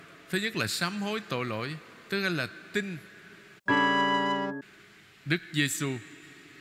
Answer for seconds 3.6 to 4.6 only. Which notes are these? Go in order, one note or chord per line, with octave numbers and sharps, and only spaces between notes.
C#3 G3 D4 A4 B5 G#6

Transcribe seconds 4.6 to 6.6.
Đức Giêsu